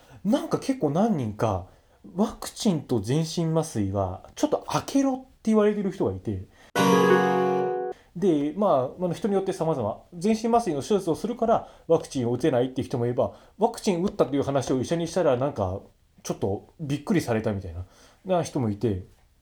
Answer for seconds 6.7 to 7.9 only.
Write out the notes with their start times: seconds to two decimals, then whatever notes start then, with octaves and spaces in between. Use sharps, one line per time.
6.76 C#3 F#3 A#3 C#4 F4 B4
6.92 G#4
7.03 G#4
7.10 F#4